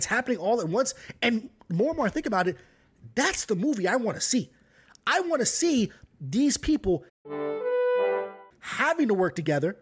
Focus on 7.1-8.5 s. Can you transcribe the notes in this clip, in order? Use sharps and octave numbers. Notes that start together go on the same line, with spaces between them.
D2 D3 G3 A4
B4
A2 G3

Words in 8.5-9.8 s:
having to work together,